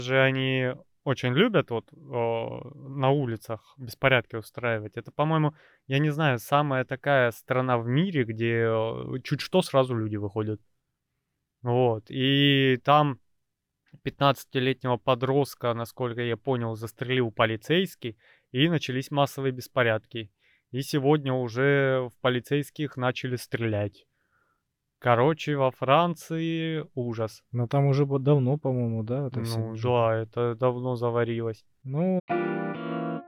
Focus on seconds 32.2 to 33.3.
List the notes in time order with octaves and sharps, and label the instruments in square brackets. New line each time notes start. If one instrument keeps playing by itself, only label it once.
[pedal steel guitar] E3 G3 A#3 D4 G4 [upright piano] F4
[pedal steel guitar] E3 A#3 C#4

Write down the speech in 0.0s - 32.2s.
же, они очень любят вот на улицах беспорядки устраивать. Это, по-моему, я не знаю, самая такая страна в мире, где чуть что сразу люди выходят. Вот. И там 15-летнего подростка, насколько я понял, застрелил полицейский, и начались массовые беспорядки. И сегодня уже в полицейских начали стрелять. Короче, во Франции ужас. Но там уже давно, по-моему, да? Это ну да, это давно заварилось. Ну